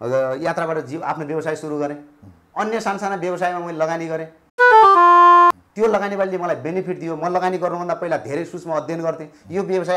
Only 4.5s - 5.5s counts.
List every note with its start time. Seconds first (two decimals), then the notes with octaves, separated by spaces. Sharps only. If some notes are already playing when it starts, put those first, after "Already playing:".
4.59 B4
4.71 A4
4.82 G4
4.95 F4